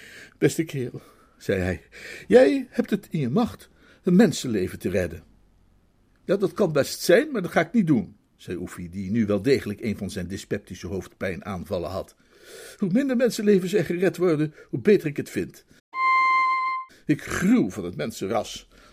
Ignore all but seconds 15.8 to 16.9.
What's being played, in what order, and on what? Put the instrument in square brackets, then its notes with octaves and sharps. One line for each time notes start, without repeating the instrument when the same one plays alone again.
[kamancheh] C6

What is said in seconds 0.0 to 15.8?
beste kerel, zei hij, jij hebt het in je macht een mensenleven te redden. Ja, dat kan best zijn, maar dat ga ik niet doen, zei Oefie, die nu wel degelijk een van zijn dyspeptische hoofdpijnaanvallen had. Hoe minder mensenlevens er gered worden, hoe beter ik het vind.